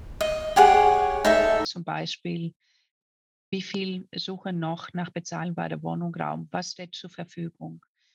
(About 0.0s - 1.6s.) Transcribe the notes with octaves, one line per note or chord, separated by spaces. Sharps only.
D#5
G4 G#4 C#5 F#5
D#4 A4 E5